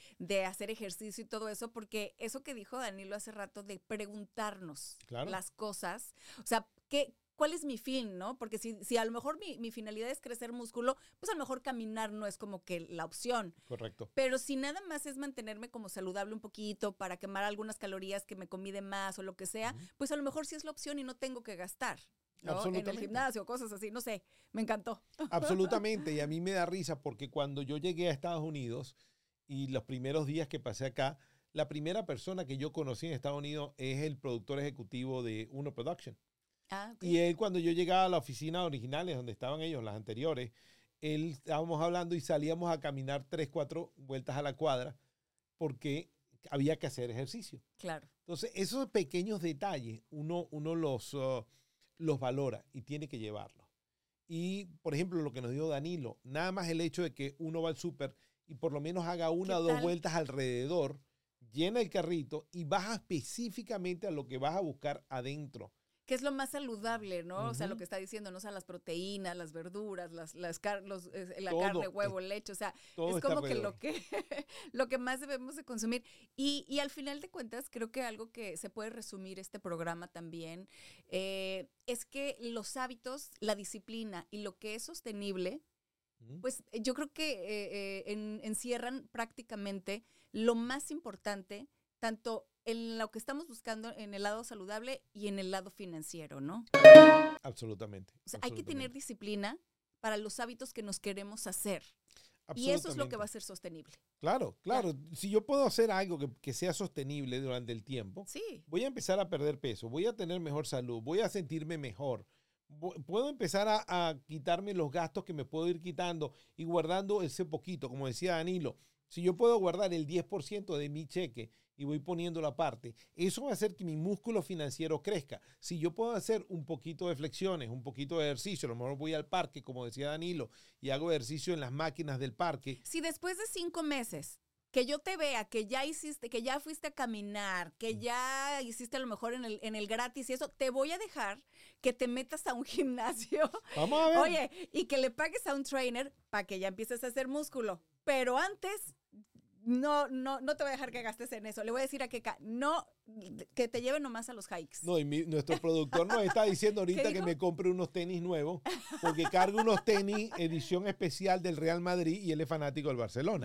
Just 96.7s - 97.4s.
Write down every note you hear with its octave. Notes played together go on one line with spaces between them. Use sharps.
C#5
D#5
D#4